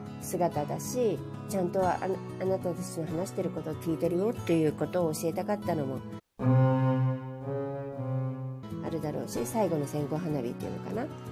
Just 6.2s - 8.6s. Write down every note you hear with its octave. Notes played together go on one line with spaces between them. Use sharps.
C3
C#3
C3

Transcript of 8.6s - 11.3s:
あるだろうし最後の線香花火っていうのかな